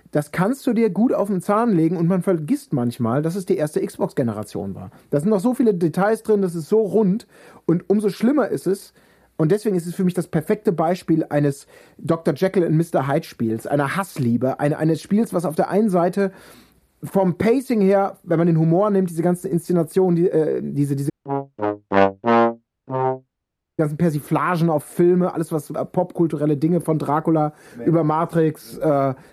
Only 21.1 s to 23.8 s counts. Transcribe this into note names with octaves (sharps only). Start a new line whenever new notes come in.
C#3
G#2
G2
A#2
C3